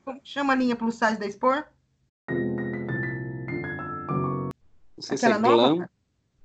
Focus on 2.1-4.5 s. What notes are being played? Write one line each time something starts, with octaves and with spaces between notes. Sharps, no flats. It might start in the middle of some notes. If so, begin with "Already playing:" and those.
F2 C3 F3 G#3 B3 A#6
A#6
B6
C2 A#2 F3 A6
B6
G1 F2 D3 C7
G#6
E6
F#1 F#2 C#3 F#3 B3 D6
C#6